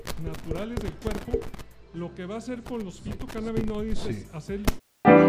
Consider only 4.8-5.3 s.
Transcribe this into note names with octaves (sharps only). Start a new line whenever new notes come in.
E3 G3 B3 D4 G4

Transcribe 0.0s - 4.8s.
naturales del cuerpo, lo que va a hacer con los fitocannabinoides es hacer